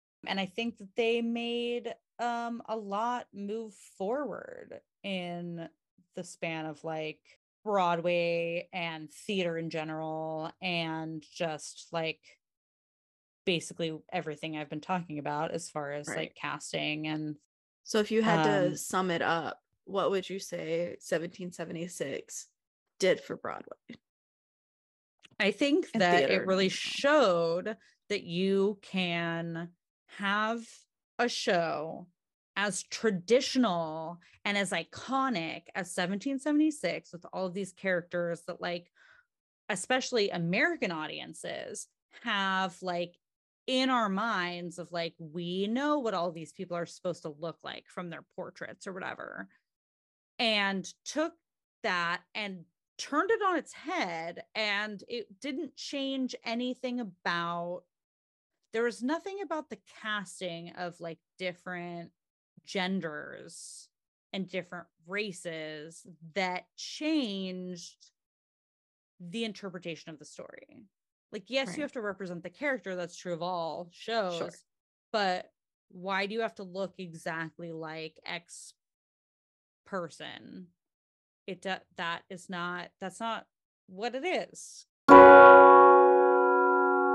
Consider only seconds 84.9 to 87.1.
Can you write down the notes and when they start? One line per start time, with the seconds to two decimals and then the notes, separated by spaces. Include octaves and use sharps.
85.08 C#4 F#4 B4